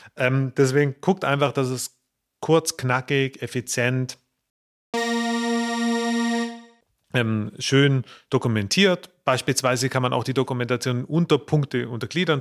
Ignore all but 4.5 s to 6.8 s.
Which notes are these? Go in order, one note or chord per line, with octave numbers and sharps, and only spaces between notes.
A#3 A#6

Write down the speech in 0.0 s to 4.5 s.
Ähm, deswegen guckt einfach, dass es kurz, knackig, effizient,